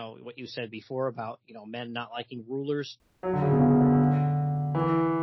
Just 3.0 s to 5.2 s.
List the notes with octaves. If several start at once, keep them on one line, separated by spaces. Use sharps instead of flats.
F#3
D3
C#3
B2
C#3
D3
E3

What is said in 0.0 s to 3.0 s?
know, what you said before about, you know, men not liking rulers.